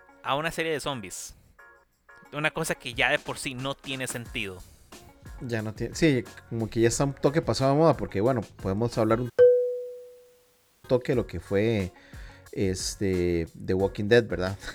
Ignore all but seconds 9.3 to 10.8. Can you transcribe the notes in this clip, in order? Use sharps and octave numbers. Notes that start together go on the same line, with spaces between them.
B4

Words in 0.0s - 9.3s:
a una serie de zombies. Una cosa que ya de por sí no tiene sentido. Ya no tiene. Sí, como que ya está un toque pasado de moda, porque bueno, podemos hablar un